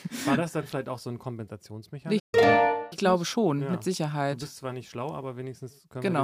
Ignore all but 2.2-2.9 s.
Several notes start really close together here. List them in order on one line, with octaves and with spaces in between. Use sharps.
A#4 F5 D4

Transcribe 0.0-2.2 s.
War das dann vielleicht auch so ein Kompensationsmechanismus?